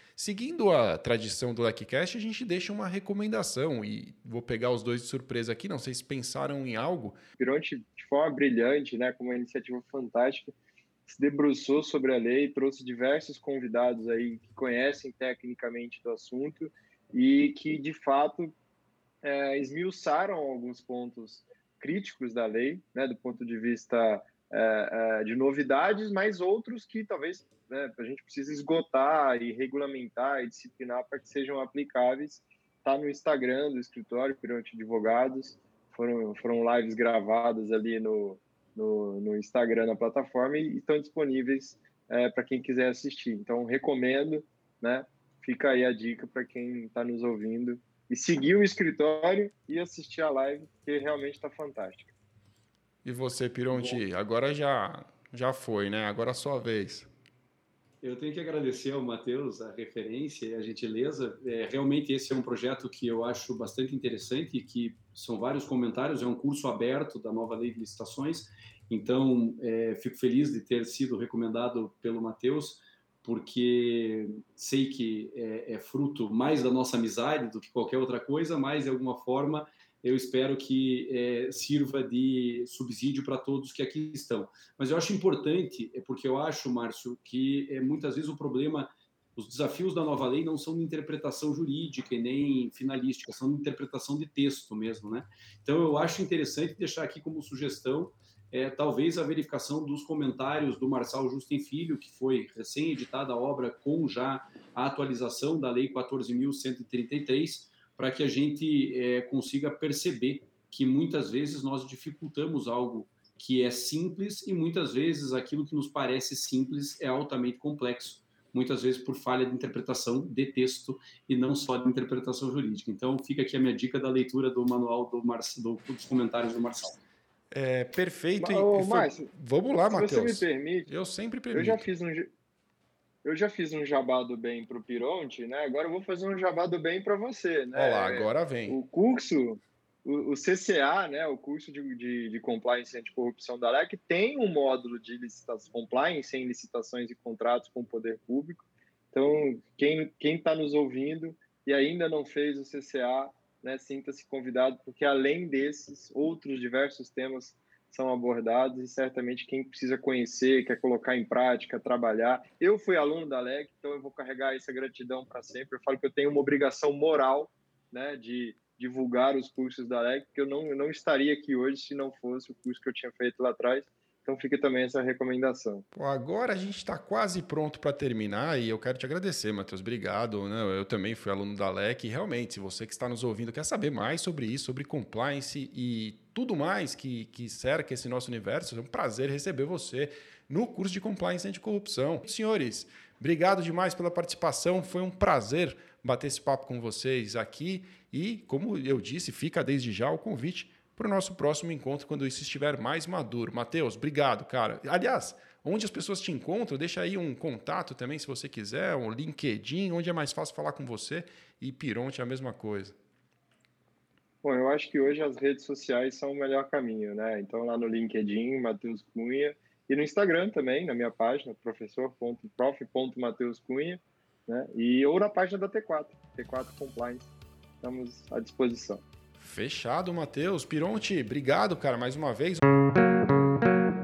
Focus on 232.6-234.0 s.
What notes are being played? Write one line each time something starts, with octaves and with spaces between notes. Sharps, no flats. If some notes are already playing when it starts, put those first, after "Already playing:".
C#3
F#3 A#3
C#3
F#3 A#3